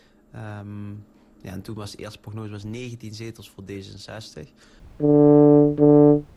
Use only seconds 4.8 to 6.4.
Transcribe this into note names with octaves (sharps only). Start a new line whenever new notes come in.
D3
D3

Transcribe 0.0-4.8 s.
Um, ja, en toen was de eerste prognose was 19 zetels voor D66.